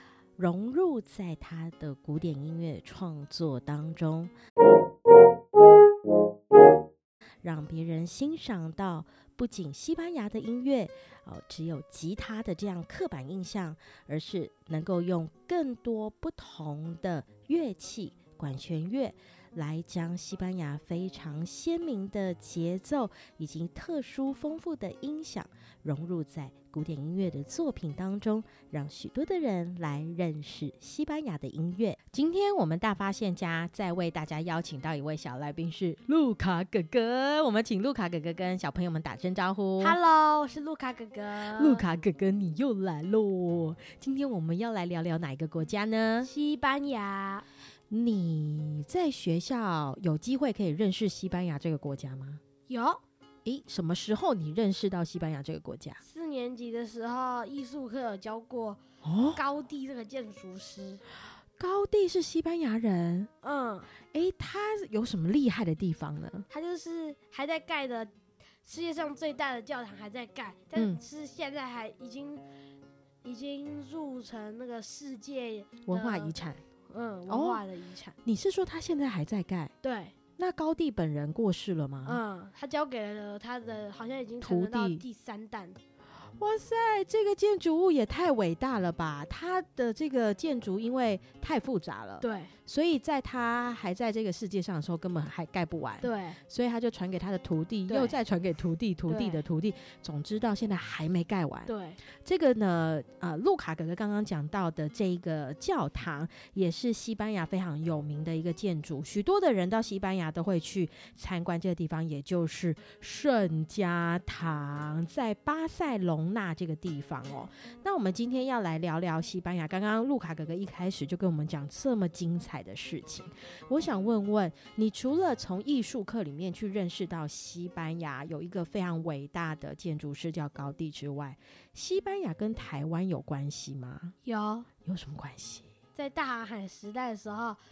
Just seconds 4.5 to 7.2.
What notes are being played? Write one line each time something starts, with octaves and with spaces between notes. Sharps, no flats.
G#1 F#2 F3 G#3 A#4
F2 C3 F#3 A#3 A#4
D#2 D#3 G#3 G#4
G#2 F3 G#3
D#2 C#3 F#3 A#3 G#4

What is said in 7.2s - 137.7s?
让别人欣赏到。不仅西班牙的音乐哦，只有吉他的这样刻板印象，而是能够用更多不同的乐器，管弦乐。来将西班牙非常鲜明的节奏以及特殊丰富的音响融入在古典音乐的作品当中，让许多的人来认识西班牙的音乐。今天我们大发现家再为大家邀请到一位小来宾是路卡哥哥，我们请路卡哥哥跟小朋友们打声招呼。Hello，我是路卡哥哥。路卡哥哥，你又来喽！今天我们要来聊聊哪一个国家呢？西班牙。你在学校有机会可以认识西班牙这个国家吗？有。诶，什么时候你认识到西班牙这个国家？四年级的时候，艺术课有教过哦。高地这个建筑师。高地是西班牙人。嗯。诶，他有什么厉害的地方呢？他就是还在盖的世界上最大的教堂还在盖，但是现在还已经、嗯、已经入成那个世界文化遗产。嗯，文化的遗产。哦，你是说他现在还在盖？对。那高地本人过世了吗？嗯，他交给了他的，好像已经徒弟第三代。哇塞，这个建筑物也太伟大了吧！它的这个建筑因为太复杂了，对，所以在他还在这个世界上的时候，根本还盖不完，对，所以他就传给他的徒弟，又再传给徒弟，徒弟的徒弟，总之到现在还没盖完。对，这个呢，啊、呃，路卡哥哥刚刚讲到的这一个教堂，也是西班牙非常有名的一个建筑，许多的人到西班牙都会去参观这个地方，也就是圣家堂，在巴塞隆。那这个地方哦，那我们今天要来聊聊西班牙。刚刚路卡哥哥一开始就跟我们讲这么精彩的事情，我想问问你，除了从艺术课里面去认识到西班牙有一个非常伟大的建筑师叫高地之外，西班牙跟台湾有关系吗？有，有什么关系？在大航海时代的时候，